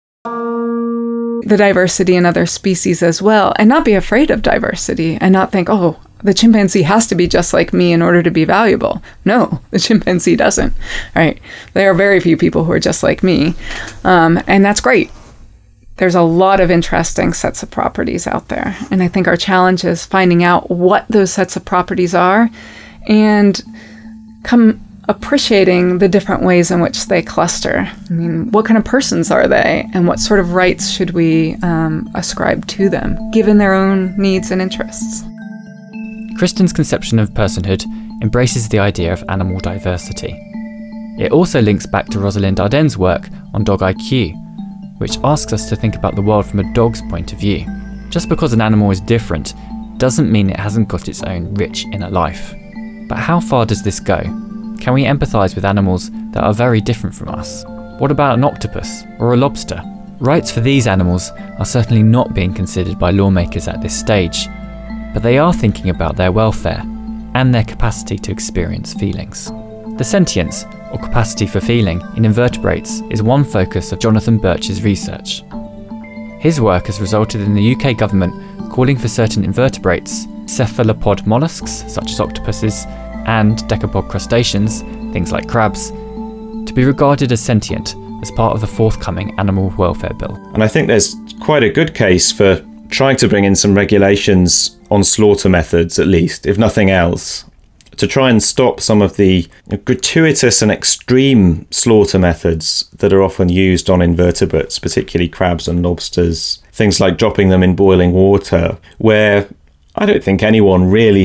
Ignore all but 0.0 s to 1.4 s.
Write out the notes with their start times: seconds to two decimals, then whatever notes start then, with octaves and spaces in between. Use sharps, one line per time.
0.25 A#3